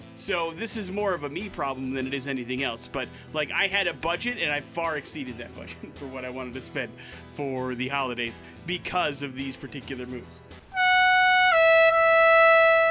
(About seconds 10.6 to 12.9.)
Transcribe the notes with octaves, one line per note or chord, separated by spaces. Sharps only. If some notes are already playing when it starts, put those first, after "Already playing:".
F#5
E5
E5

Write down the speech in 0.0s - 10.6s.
So this is more of a me problem than it is anything else. But like I had a budget and I far exceeded that budget for what I wanted to spend for the holidays because of these particular moves.